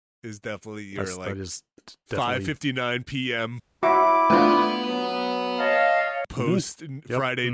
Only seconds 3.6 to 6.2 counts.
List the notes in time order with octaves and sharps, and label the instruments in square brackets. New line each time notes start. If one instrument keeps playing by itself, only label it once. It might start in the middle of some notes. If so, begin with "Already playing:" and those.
[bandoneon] E4 D6 [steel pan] F#4 E5
[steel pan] A3 D4 F4 [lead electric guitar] B4 F#5
[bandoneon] F#3
[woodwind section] C#5 F5 [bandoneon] D#5 A5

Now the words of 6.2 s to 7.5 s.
post Friday Mhm.